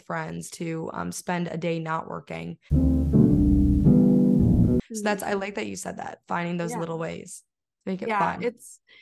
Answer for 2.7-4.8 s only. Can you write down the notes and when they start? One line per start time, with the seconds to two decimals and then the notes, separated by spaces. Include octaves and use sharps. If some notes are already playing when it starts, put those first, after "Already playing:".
2.71 D2 E3 G3 C4
3.13 B2 D3 F#3 A3
3.30 E1 C2 D4
3.84 D3 E3 G3 B3
4.39 D1 A#1 E2
4.64 G#2 B2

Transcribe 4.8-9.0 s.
So that's I like that you said that finding those Mm-hmm. Yeah. little ways to make it yeah, fun. it's